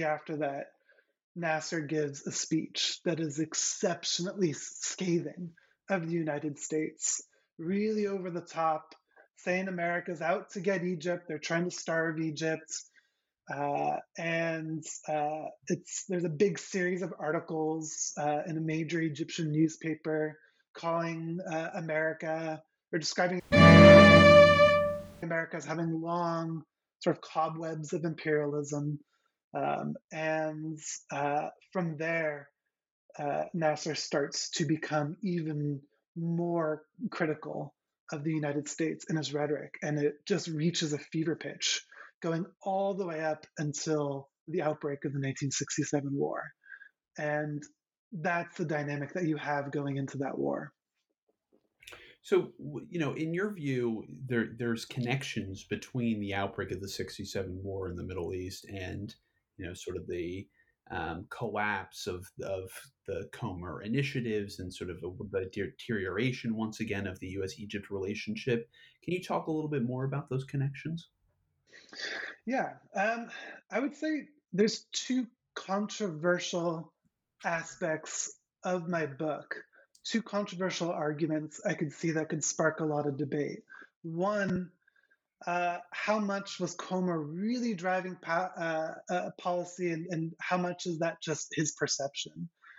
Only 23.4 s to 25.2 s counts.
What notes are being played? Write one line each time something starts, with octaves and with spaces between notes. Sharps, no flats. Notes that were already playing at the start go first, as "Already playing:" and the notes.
F#2 E3 G#3 D5